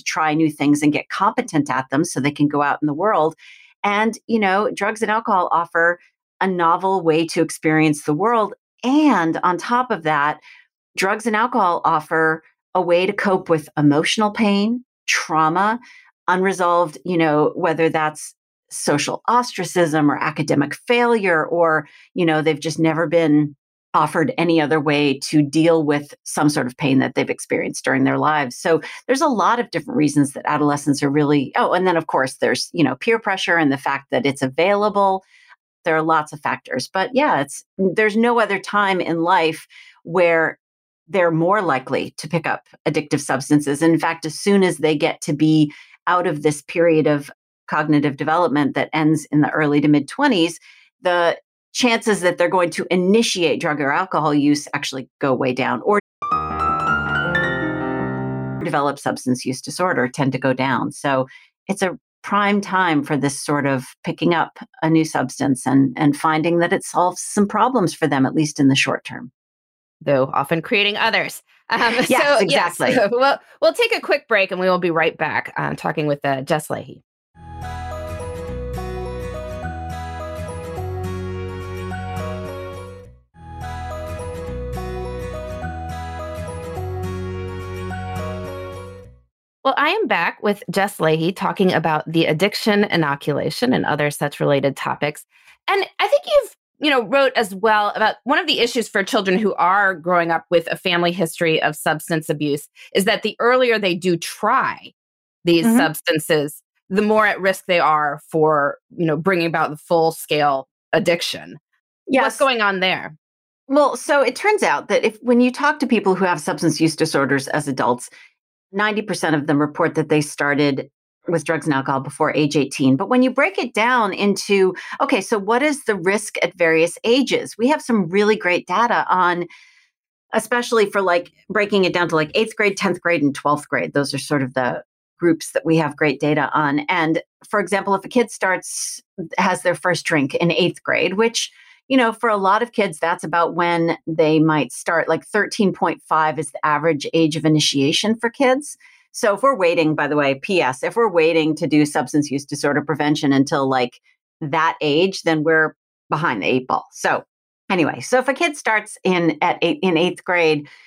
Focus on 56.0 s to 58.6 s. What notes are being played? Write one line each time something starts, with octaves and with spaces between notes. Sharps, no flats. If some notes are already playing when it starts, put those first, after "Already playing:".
D6
D#2 D#6
D#2
E6
D#2
E6
D2 F6
D2 F6
F#6
F3
A6
C3 A#6
D#4
C3
C2
C3